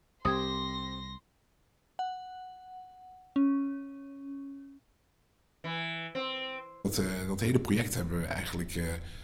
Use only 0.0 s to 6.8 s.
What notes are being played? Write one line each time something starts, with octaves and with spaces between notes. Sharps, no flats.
C2 C4 G4 C6 D#6 G#6 A#6
F#5
C#4
E3
C4